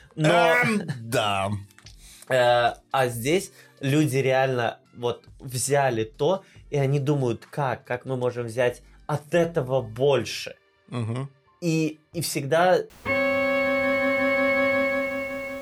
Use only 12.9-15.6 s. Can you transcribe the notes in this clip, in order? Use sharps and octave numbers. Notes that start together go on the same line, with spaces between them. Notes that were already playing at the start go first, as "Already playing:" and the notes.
C4 C#5